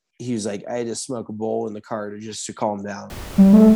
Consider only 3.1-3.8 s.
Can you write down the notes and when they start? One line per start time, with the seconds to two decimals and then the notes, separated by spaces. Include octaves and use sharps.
3.38 G3
3.53 A3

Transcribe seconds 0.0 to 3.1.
he was like, I had to smoke a bowl in the car to just to calm down.